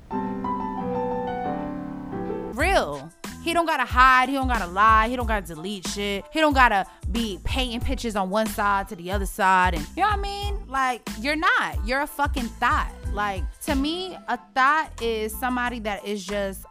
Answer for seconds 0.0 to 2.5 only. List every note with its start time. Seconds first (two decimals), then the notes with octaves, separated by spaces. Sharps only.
0.11 B2 G3 C4 A5
0.44 B5
0.60 A5
0.77 B2 F#3 B3 G5
0.95 A5
1.11 A5
1.27 F#5
1.44 D2 D3 F#3 A3 C4 D5
2.12 A2 F#3 B3 G4
2.29 A4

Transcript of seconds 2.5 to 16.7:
real. He don't gotta hide, he don't gotta lie, he don't gotta delete shit, he don't gotta be painting pictures on one side to the other side. And you know what I mean? Like, you're not. You're a fucking thot. Like, to me, a thot is somebody that is just